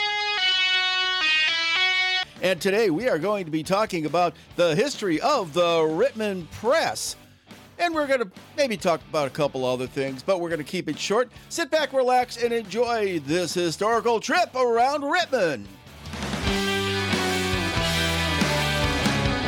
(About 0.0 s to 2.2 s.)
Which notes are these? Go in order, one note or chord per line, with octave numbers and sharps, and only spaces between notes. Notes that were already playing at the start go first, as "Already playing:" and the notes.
Already playing: G#4
F#4
D#4
E4
F#4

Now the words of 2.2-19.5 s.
And today we are going to be talking about the history of the Rittman Press. And we're going to maybe talk about a couple other things, but we're going to keep it short. Sit back, relax, and enjoy this historical trip around Rittman.